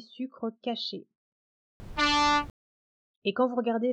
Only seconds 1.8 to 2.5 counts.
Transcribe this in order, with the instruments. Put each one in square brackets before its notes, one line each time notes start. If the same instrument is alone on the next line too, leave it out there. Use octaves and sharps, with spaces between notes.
[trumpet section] D4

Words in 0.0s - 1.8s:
sucres cachés.